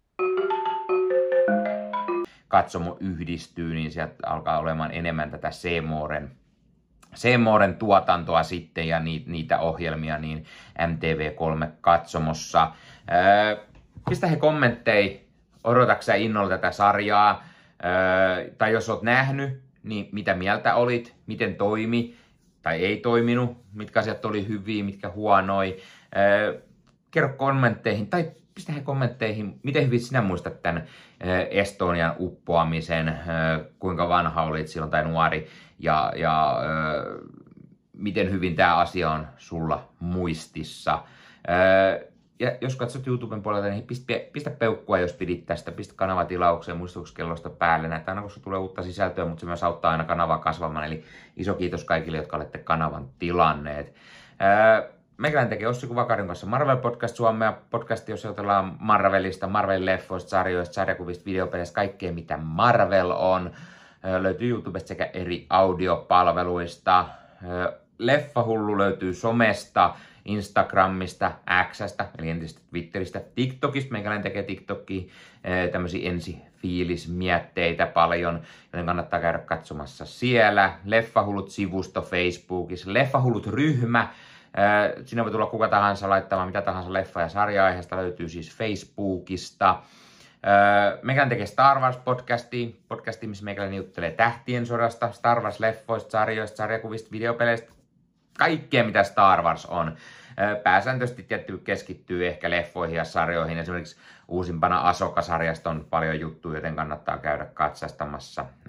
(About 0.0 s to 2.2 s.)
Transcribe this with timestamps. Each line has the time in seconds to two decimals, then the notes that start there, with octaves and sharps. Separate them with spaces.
0.19 F#4
0.37 G4
0.50 A5
0.66 A5
0.89 F#4
1.10 C5
1.32 C5
1.48 G#3
1.66 D#5
1.93 B5
2.08 F4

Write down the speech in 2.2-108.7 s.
Katsomo yhdistyy, niin sieltä alkaa olemaan enemmän tätä Seymouren Seemooren tuotantoa sitten ja niitä ohjelmia niin MTV3 katsomossa. pistä he kommentteja, odotatko innolla tätä sarjaa, tai jos oot nähnyt, niin mitä mieltä olit, miten toimi? Tai ei toiminut, mitkä asiat oli hyviä, mitkä huonoi. kerro kommentteihin tai pistä he kommentteihin, miten hyvin sinä muistat tämän Estonian uppoamisen, kuinka vanha olit silloin tai nuori ja, ja miten hyvin tämä asia on sulla muistissa. ja jos katsot YouTuben puolelta, niin pistä, pistä peukkua, jos pidit tästä. Pistä kanavatilaukseen muistutuskellosta päälle. Näitä aina, koska tulee uutta sisältöä, mutta se myös auttaa aina kanavaa kasvamaan. Eli iso kiitos kaikille, jotka olette kanavan tilanneet. Meikäläinen tekee Ossi Kuvakarin kanssa Marvel Podcast Suomea. Podcasti, jossa jutellaan Marvelista, Marvel-leffoista, sarjoista, sarjakuvista, videopeleistä, kaikkea mitä Marvel on. Löytyy YouTubesta sekä eri audiopalveluista. Leffahullu löytyy somesta, Instagramista, Xstä, eli entisestä Twitteristä, TikTokista. Meikäläinen tekee TikTokia tämmöisiä ensi fiilismietteitä paljon, joten kannattaa käydä katsomassa siellä. Leffahullut-sivusto Facebookissa, Leffahullut-ryhmä, Sinne voi tulla kuka tahansa laittamaan mitä tahansa leffa- ja sarja-aiheesta, löytyy siis Facebookista. Meikän tekee Star Wars-podcastia, podcasti, missä meikäläinen juttelee tähtien sodasta, Star Wars-leffoista, sarjoista, sarjakuvista, videopeleistä, kaikkea mitä Star Wars on. Pääsääntöisesti tietty keskittyy ehkä leffoihin ja sarjoihin. Esimerkiksi uusimpana Asoka-sarjasta on paljon juttuja, joten kannattaa käydä katsastamassa